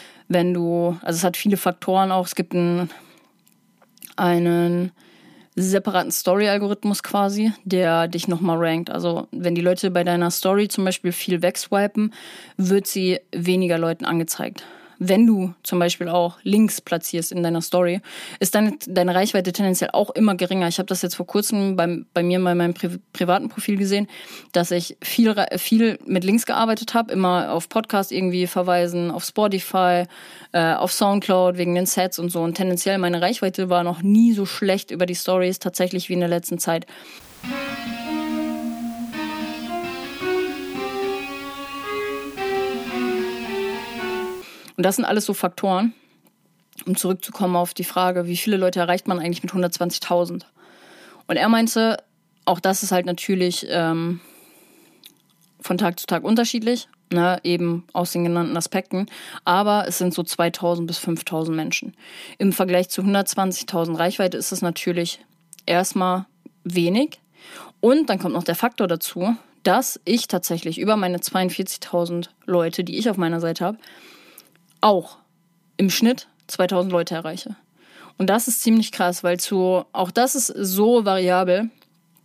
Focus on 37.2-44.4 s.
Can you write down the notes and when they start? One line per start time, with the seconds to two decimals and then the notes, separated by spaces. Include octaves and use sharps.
37.44 B3
37.50 C4 C#4
37.69 A#3
37.87 A#3
38.05 D#4
39.13 A3 D#4
39.40 A#3
39.67 F4
39.84 C4
40.03 C#4
40.21 D#4 F#4
40.47 C#4
40.74 C4 G4
41.02 C#4
41.83 G#4
42.37 C4 G4
42.55 C4
42.73 A#3
42.86 C4
42.91 B3 F#4
43.07 A3
43.18 A#3
43.45 A3 G4
43.72 A#3
43.99 A3 F#4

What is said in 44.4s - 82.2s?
Und das sind alles so Faktoren, um zurückzukommen auf die Frage, wie viele Leute erreicht man eigentlich mit 120.000? Und er meinte, auch das ist halt natürlich ähm, von Tag zu Tag unterschiedlich, ne, eben aus den genannten Aspekten. Aber es sind so 2000 bis 5000 Menschen. Im Vergleich zu 120.000 Reichweite ist es natürlich erstmal wenig. Und dann kommt noch der Faktor dazu, dass ich tatsächlich über meine 42.000 Leute, die ich auf meiner Seite habe, auch im Schnitt 2000 Leute erreiche. Und das ist ziemlich krass, weil zu, auch das ist so variabel,